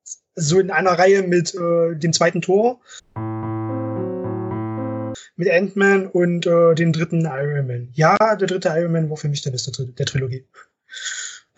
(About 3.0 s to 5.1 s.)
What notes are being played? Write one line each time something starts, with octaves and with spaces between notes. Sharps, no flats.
A2
A2
C4
F#3
A2
A2
C4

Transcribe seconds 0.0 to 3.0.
so in einer Reihe mit äh, dem zweiten Tor,